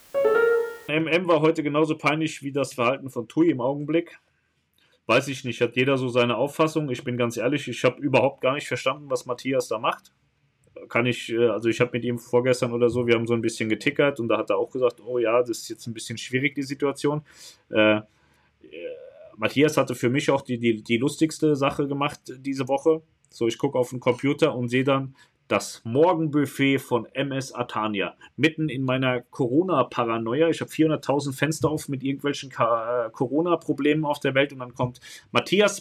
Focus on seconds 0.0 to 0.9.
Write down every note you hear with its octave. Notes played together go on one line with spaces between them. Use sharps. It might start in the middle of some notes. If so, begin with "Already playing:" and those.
C#5
A4
A#4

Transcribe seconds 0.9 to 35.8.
MM war heute genauso peinlich wie das Verhalten von Tui im Augenblick. Weiß ich nicht, hat jeder so seine Auffassung. Ich bin ganz ehrlich, ich habe überhaupt gar nicht verstanden, was Matthias da macht. Kann ich, äh, also ich habe mit ihm vorgestern oder so, wir haben so ein bisschen getickert und da hat er auch gesagt, oh ja, das ist jetzt ein bisschen schwierig, die Situation. Äh, äh Matthias hatte für mich auch die, die, die lustigste Sache gemacht diese Woche. So, ich gucke auf den Computer und sehe dann das Morgenbuffet von MS Atania. Mitten in meiner Corona-Paranoia. Ich habe 400.000 Fenster auf mit irgendwelchen äh, Corona-Problemen auf der Welt und dann kommt Matthias